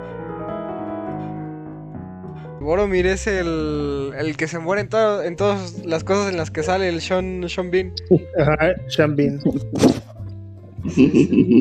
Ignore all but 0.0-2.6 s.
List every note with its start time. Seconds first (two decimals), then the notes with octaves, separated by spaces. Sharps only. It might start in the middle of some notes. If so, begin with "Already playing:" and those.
Already playing: A#1 B4
0.11 A#4
0.19 E3
0.29 G#4
0.39 D#4
0.48 G#3 E4
0.68 F#4
0.78 G#2
0.88 E4
1.07 G#1 F#4
1.36 D#3
1.66 G#1
1.95 F#2
2.23 D#2 F#4
2.45 B4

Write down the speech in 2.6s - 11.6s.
Boromir es el. El que se muere en, todo- en todas las cosas en las que sale el Sean, Sean Bean. Ajá, Sean Bean.